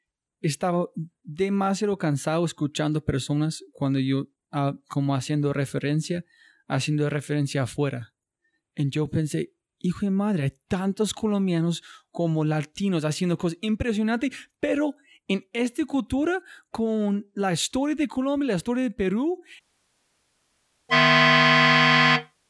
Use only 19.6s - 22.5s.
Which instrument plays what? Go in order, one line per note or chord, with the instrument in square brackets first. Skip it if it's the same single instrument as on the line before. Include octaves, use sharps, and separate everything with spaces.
[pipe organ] D#3 B3 E5 C6